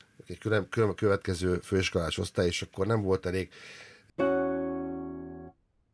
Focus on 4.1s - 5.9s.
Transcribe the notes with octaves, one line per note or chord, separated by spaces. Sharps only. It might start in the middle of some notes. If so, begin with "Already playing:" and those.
E2 C#4 F#4 F#5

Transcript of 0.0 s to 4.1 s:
egy külön, külön következő főiskolás osztály, és akkor nem volt elég